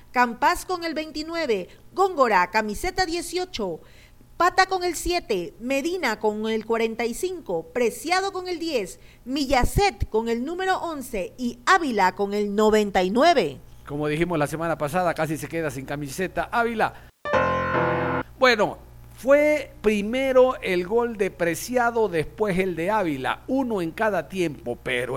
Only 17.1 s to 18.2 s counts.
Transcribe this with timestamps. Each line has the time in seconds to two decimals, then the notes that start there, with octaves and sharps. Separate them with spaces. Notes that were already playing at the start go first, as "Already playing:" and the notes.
17.25 D5
17.33 F1 C5
17.74 F2 C3 E3